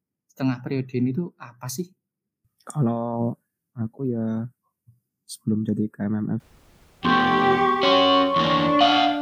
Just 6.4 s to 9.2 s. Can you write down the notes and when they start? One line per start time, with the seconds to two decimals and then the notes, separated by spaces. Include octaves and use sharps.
7.05 F2 A3 B3 G4 C6 C#6 G6
7.83 C#4 F#4 C#5 C6
8.36 E2 A#3 D4
8.81 D#5 F5 F#5